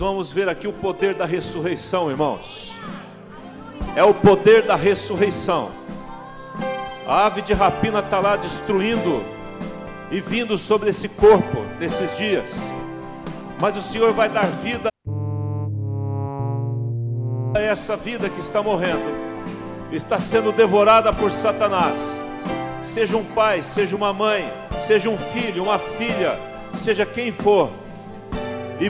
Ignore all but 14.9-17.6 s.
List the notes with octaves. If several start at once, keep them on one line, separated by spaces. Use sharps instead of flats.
G#2 D3
C#3
A#2
C3